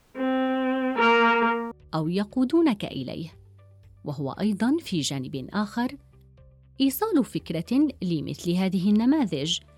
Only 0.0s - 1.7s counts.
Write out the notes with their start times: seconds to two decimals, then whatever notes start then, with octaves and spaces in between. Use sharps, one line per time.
0.17 C4
0.96 A#3 A#4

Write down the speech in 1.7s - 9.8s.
أو يقودونك إليه. وهو أيضا في جانب آخر إيصال فكرة لمثل هذه النماذج